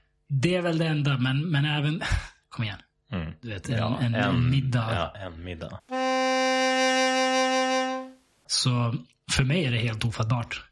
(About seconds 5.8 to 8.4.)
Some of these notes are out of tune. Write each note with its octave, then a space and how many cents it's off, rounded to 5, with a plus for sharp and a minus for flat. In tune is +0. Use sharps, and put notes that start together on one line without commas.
C4 -15